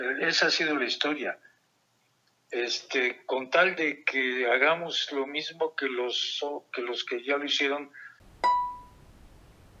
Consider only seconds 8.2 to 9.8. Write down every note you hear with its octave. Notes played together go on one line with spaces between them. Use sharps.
B5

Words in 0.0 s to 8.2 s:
esa ha sido la historia este, con tal de que hagamos lo mismo que los, que los que ya lo hicieron,